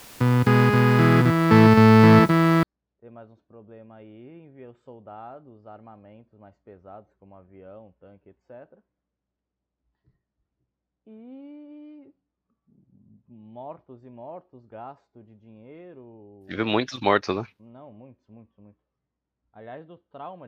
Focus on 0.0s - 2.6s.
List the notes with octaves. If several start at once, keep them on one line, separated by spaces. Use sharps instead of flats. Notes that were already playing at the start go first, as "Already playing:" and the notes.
B2
B2 G#3
B2
E3
E3
A2 A3
A2
E3
E3